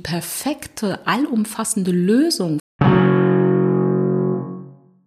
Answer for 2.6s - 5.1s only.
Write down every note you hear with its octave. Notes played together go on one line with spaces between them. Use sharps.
C#3 F#3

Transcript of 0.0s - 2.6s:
perfekte, allumfassende Lösung